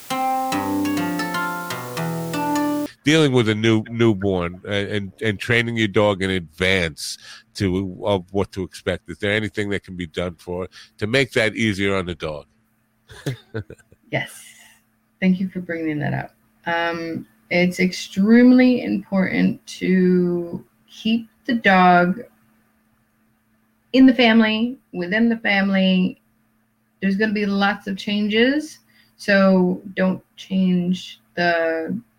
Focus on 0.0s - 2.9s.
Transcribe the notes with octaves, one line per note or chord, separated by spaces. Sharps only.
C4
G2
C#5
F3
A4
F4
B2
E2
D4
D5